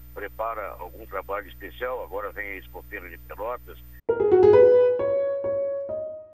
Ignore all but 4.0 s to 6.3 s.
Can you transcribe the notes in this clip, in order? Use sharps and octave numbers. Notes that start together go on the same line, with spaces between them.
A#4
G#4
F#4
G#4
B4
C#5
C#5
D#5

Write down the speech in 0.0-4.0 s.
prepara algum trabalho especial, agora vem a Expo de Pelotas,